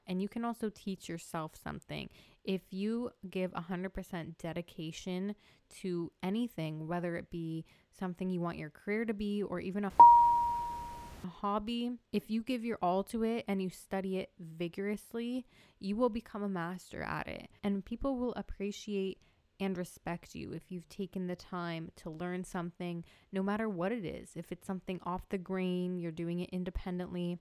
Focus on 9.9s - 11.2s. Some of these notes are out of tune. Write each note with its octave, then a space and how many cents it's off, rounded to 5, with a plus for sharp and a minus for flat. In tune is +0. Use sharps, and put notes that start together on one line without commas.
A#5 +30